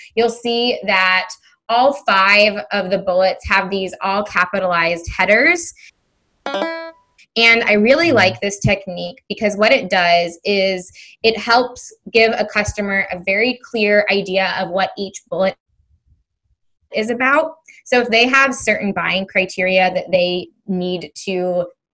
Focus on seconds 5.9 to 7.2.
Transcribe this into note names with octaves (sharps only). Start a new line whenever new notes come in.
C#4
G3
E4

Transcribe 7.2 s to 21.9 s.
And I really mm-hmm. like this technique because what it does is it helps give a customer a very clear idea of what each bullet is about. So if they have certain buying criteria that they need to